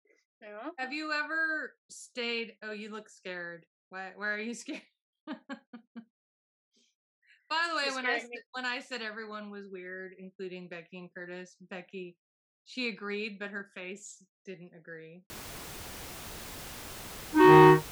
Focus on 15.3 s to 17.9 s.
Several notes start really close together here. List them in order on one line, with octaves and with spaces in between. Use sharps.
D#4 F#4 D#3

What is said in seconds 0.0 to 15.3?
Yeah. Have you ever stayed? Oh, you look scared. Why? Why are you scared? By the way, when I me. when I said everyone was weird, including Becky and Curtis, Becky, she agreed, but her face didn't agree.